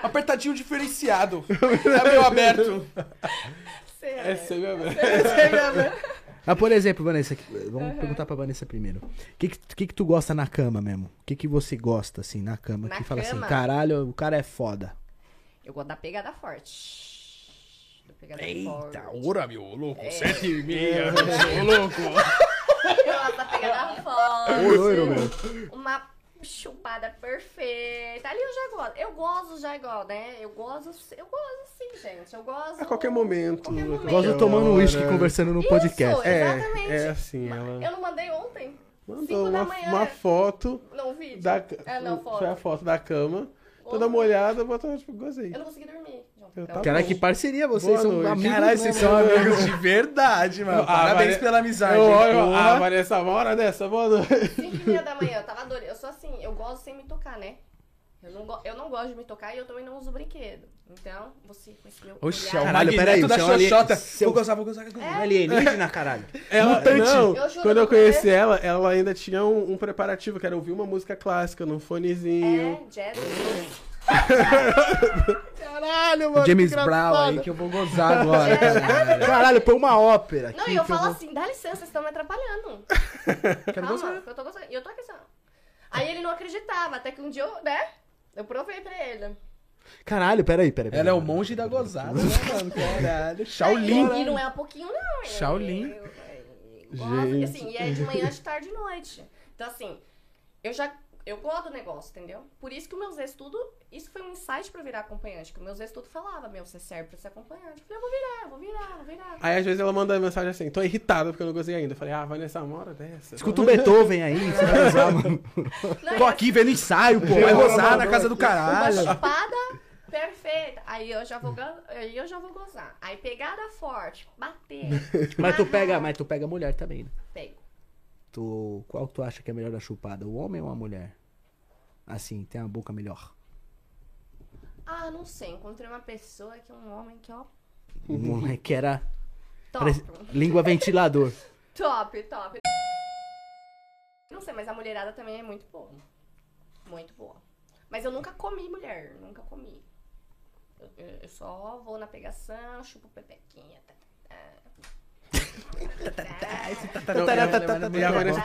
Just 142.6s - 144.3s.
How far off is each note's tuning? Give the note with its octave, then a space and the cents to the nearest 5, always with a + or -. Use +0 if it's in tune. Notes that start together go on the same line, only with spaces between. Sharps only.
F#5 -35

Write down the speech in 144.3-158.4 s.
Não sei, mas a mulherada também é muito boa. Muito boa. Mas eu nunca comi mulher, nunca comi. Eu, eu- eu só vou na pegação, chupo pepequinha. Tá, tá. E a Vanessa bom.